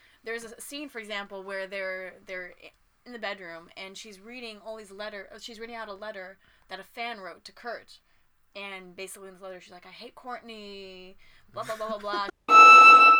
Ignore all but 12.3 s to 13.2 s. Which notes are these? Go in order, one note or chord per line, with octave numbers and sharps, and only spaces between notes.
E6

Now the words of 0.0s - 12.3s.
there's a scene, for example, where they're they're in the bedroom and she's reading all these letter. uh, She's reading out a letter that a fan wrote to Kurt. And basically in this letter, she's like, "I hate Courtney, blah blah blah blah blah.